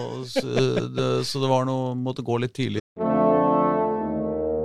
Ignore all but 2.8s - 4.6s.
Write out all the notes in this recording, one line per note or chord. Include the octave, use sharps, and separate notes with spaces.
F2 D3 A3
D#2 D#3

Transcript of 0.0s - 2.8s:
så det, så det var noe Måtte gå litt tidlig.